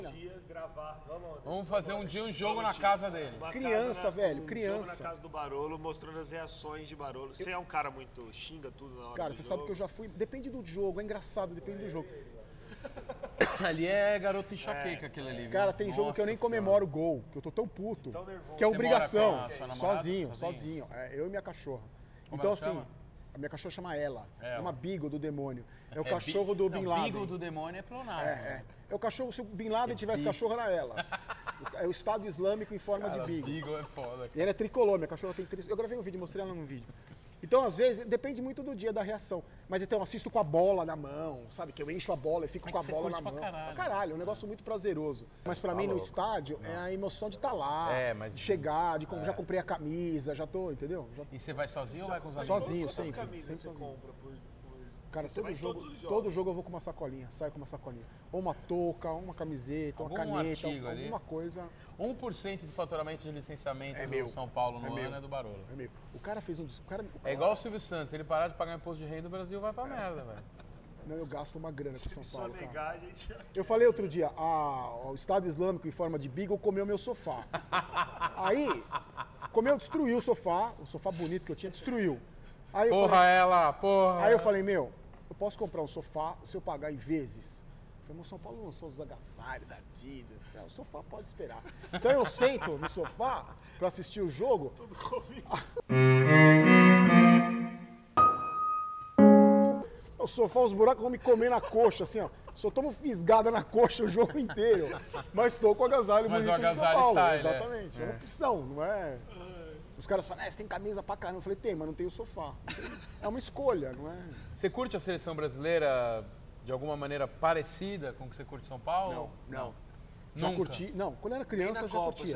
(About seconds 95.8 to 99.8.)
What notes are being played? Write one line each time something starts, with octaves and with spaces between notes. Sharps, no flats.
C3
D#3
F#3 B3
F3 A#3
D#6
G#3 C#4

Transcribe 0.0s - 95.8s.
lá um dia gravar. Vamos? Vamos fazer um dia um jogo Vamos, na casa dele. Uma Criança, casa velho, um criança. jogo na casa do Barolo, mostrando as reações de Barolo. Você é um cara muito. xinga tudo na hora Cara, do você jogo. sabe que eu já fui. Depende do jogo, é engraçado, depende do jogo. Ali é garoto enxaqueca aquele ali. viu? Cara, tem jogo que eu nem Nossa comemoro o gol, que eu tô tão puto. Tão nervoso. Que é Você obrigação. mora com a sua namorada? sozinho, Sozinho? sozinho. É, eu e minha cachorra. Como então, ela assim, chama? a minha cachorra chama ela. É Ela. uma Beagle do demônio. É o É cachorro bi- do não, Bin Laden. Beagle do demônio é pleonasmo. É, é. É o cachorro, se o Bin Laden tivesse Beagle. cachorro, era ela. É o Estado Islâmico em forma Cara, de Beagle. Beagle é foda. E ela é tricolor, minha cachorra tem três. Eu gravei um vídeo, mostrei ela num vídeo. Então, às vezes, depende muito do dia da reação. Mas então, eu assisto com a bola na mão, sabe? Que eu encho a bola e fico Mas com a bola na pra mão. caralho. Pra caralho, é um negócio muito prazeroso. Mas pra mim, no louco. estádio, é a emoção de estar lá, É, mas- de chegar, de com- já comprei a camisa, já tô, entendeu? Já- E você vai sozinho ou vai com os amigos? Sozinho, Quantas sempre. camisas sempre você sozinho. compra por. Cara, Você todo jogo, todo jogo eu vou com uma sacolinha, saio com uma sacolinha. Ou uma touca, uma camiseta, uma Algum caneta, artigo ali. alguma coisa. 1% do faturamento de licenciamento É do meu. São Paulo no É meu. ano é do Barolo. É meio. O cara fez um. O cara, o É cara- igual o Silvio Santos, ele parar de pagar imposto de renda, o Brasil vai pra merda, velho. Não, eu gasto uma grana com São Paulo. Cara. negar, a gente. Eu falei outro dia, a- o Estado Islâmico em forma de Beagle comeu meu sofá. Aí, comeu, destruiu o sofá, o sofá bonito que eu tinha, destruiu. Aí Porra falei, ela, porra. aí eu falei, meu, eu posso comprar um sofá se eu pagar em vezes. Falei, mas São Paulo lançou os agasalhos da Adidas, o sofá pode esperar. Então eu sento no sofá pra assistir o jogo, Tudo comigo.